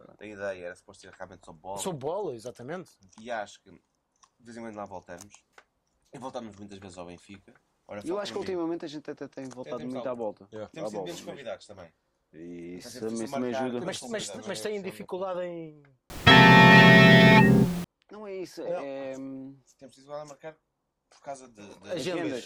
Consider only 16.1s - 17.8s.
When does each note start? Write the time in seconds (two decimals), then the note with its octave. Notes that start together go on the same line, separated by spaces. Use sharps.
16.27 C#2 C3 F3 F#3 A#3 E5 A5 A#6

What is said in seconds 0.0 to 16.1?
da ideia era suposto ser realmente sobre bola. Sobre bola, exatamente. E acho que de vez em quando lá voltamos. E voltamos muitas vezes ao Benfica. Ora, Eu acho que ultimamente a gente até tem voltado temos muito à volta. Yeah. Temos À sido menos mas- convidados também. E isso é também, também marcar, ajuda. temos Mas, mas, mas é têm dificuldade em